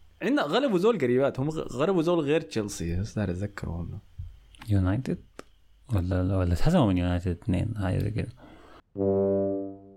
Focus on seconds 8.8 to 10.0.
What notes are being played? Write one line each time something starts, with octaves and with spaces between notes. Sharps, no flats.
G2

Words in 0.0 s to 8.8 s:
عندنا غلبوا زول قريبات هم غلبوا زول غير تشيلسي بس داير أتذكر والله. يونايتد ولا ولا اتهزموا من يونايتد اثنين هاي زي كده